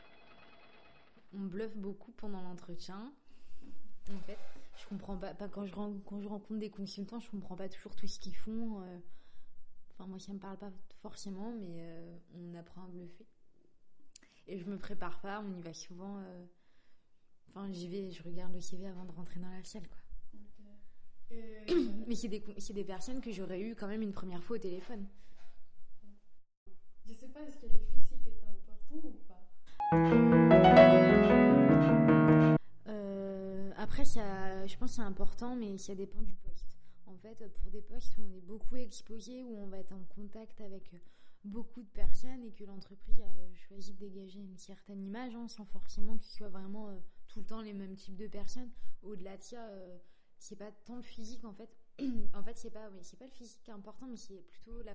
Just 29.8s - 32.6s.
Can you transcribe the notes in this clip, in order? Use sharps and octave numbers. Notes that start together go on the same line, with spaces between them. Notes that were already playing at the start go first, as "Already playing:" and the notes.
Already playing: G#5
E3
A#3
E3
F#3 E5
F#5
B3
C#5 E5
F#3
G#3
B3
C#3
D#3
A#3
D#3
D#3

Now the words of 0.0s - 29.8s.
On bluffe beaucoup pendant l'entretien. En fait, je comprends pas. pas quand, je, ren- quand je rencontre des consultants, je comprends pas toujours tout ce qu'ils font. euh. Enfin, moi, ça me parle pas forcément, mais euh, on apprend à bluffer. Et je me prépare pas, on y va souvent. euh, Enfin, j'y vais, je regarde le CV avant de rentrer dans la salle, quoi. Et- Mais c'est des, c'est des personnes que j'aurais eu quand même une première fois au téléphone. Je sais pas, est-ce que le physique est important ou pas?